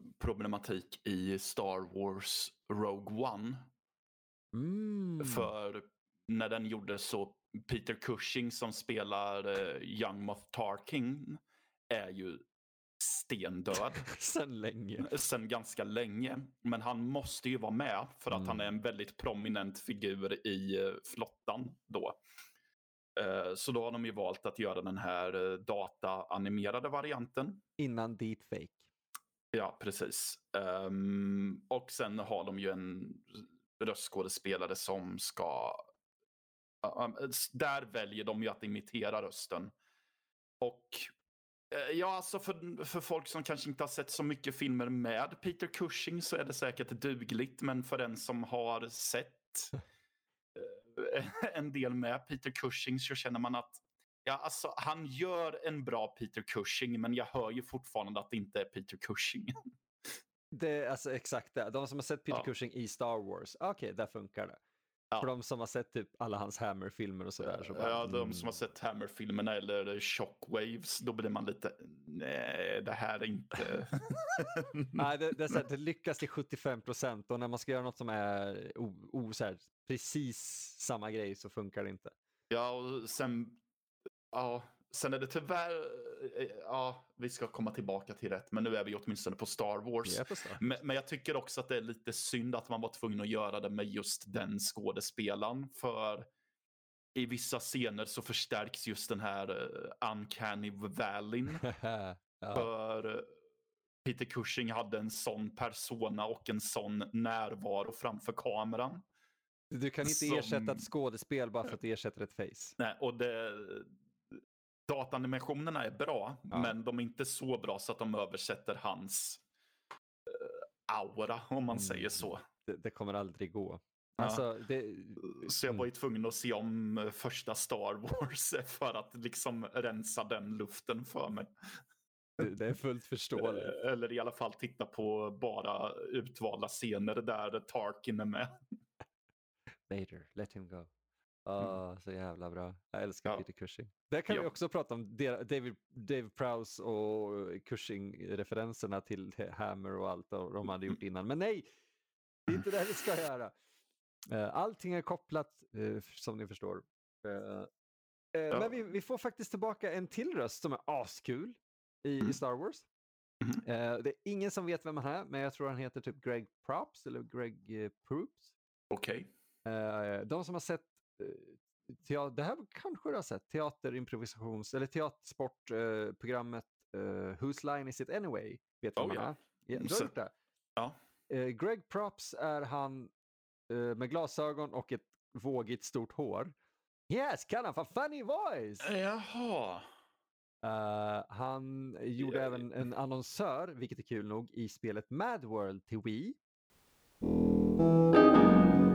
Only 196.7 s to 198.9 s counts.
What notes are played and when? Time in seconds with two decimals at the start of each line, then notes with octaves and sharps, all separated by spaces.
197.22 E1
197.79 E3
198.13 F2 D#4 G4 G#4
198.34 F#1 G#3 A#3 B3
198.73 F#1